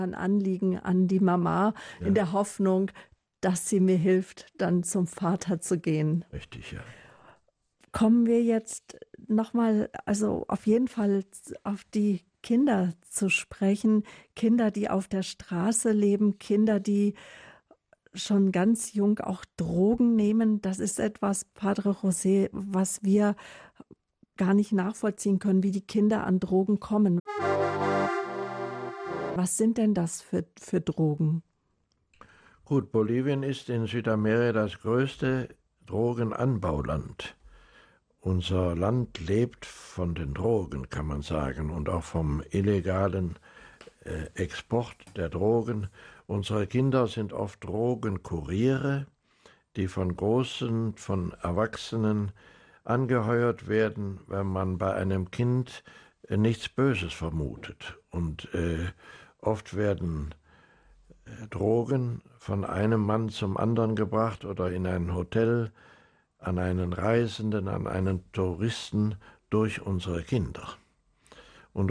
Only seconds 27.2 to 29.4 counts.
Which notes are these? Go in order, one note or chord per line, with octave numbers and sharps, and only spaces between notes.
G#4
G2 D3 G3 F4 G4
F4 G4
F4 G4
B2 G3
E2 C#3 E3 G3